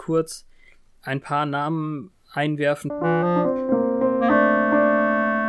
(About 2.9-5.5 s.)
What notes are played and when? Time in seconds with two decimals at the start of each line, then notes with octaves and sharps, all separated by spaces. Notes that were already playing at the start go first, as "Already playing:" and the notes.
Already playing: D4
3.01 E3 F4
3.23 F3
3.36 D4
3.45 C4
3.69 C4
3.72 A#3
4.01 C4
4.21 A#3
4.30 A3 D4
4.72 D4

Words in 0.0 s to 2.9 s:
kurz ein paar Namen einwerfen